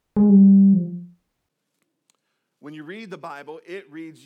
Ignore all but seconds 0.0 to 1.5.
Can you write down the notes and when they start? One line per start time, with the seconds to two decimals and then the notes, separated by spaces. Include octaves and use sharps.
0.17 G#3
0.29 G3
0.73 F3